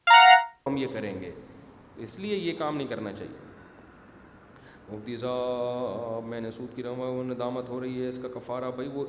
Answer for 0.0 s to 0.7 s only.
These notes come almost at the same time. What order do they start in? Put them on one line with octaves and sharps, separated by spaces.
F5 A#5 F#5